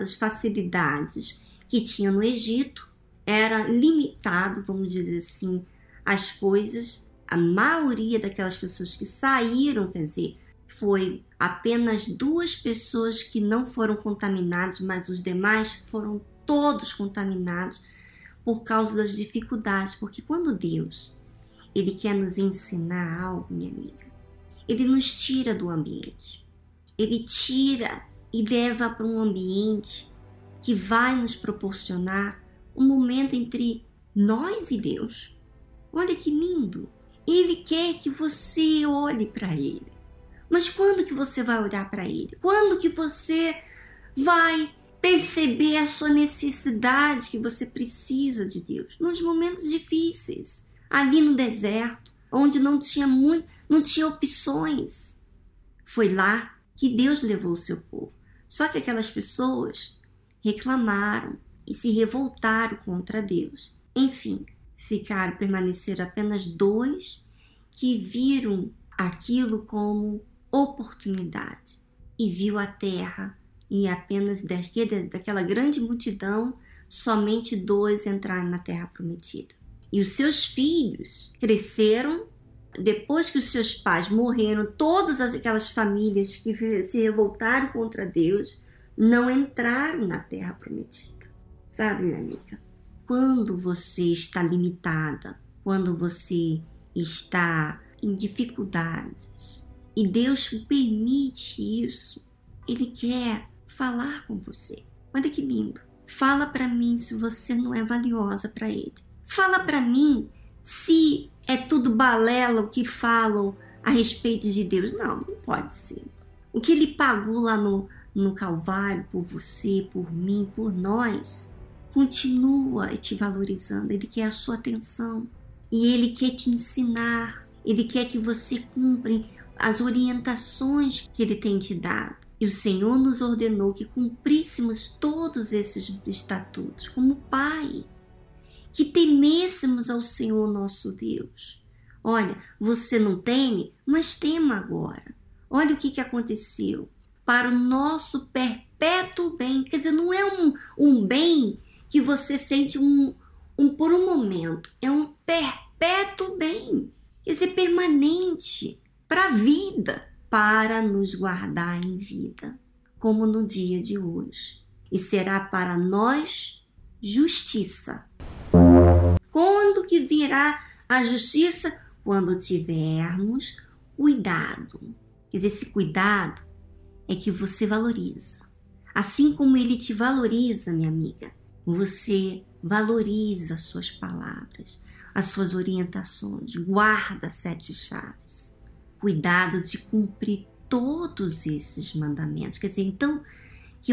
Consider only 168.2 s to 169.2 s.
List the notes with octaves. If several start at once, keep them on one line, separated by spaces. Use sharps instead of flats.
F2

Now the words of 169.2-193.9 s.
Quando que virá a justiça? Quando tivermos cuidado. Quer dizer, esse cuidado é que você valoriza. Assim como ele te valoriza, minha amiga, você valoriza as suas palavras, as suas orientações, guarda sete chaves. Cuidado de cumprir todos esses mandamentos. Quer dizer, então, que